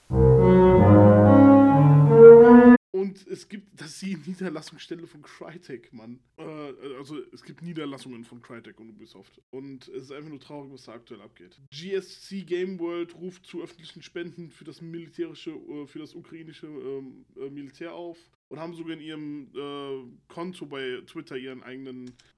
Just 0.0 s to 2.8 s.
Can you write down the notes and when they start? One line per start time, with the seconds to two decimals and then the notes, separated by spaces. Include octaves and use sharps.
0.11 C2
0.41 F#3
0.78 G#2
1.26 C#4
1.74 D3
2.09 A#3
2.40 B3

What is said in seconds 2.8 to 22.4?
Und es gibt, das ist die Niederlassungsstelle von Crytek, Mann. Äh, also es gibt Niederlassungen von Crytek und Ubisoft. Und es ist einfach nur traurig, was da aktuell abgeht. GSC Game World ruft zu öffentlichen Spenden für das militärische, äh, für das ukrainische ähm, äh, Militär auf. Und haben sogar in ihrem äh, Konto bei Twitter ihren eigenen